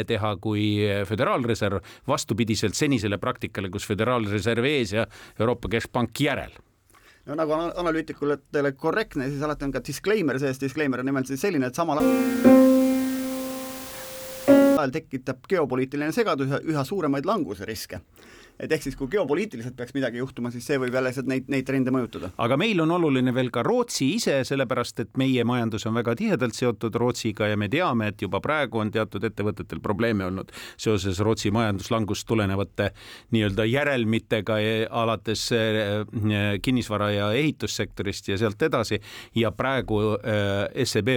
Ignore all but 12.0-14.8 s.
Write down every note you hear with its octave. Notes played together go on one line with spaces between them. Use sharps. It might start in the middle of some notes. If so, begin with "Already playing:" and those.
Already playing: A#3 C4
C4
C#4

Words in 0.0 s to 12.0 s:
teha kui Föderaalreserv, vastupidiselt senisele praktikale, kus Föderaalreserv ees ja Euroopa Keskpank järel. No nagu analüütikutele korrektne, siis alati on ka disclaimer sees, disclaimer on nimelt siis selline, et samal